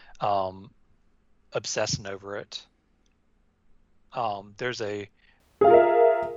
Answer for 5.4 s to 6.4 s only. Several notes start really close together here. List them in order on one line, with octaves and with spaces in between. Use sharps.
G#4 F5 F4 A#4 E5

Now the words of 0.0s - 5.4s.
um, obsessing over it. Um, there's a